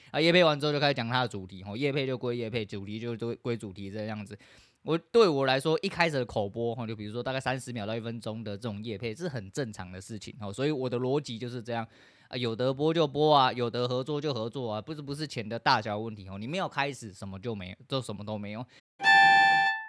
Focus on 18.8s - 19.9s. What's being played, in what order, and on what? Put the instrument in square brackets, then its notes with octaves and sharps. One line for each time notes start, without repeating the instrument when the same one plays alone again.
[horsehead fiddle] G5 [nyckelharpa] A5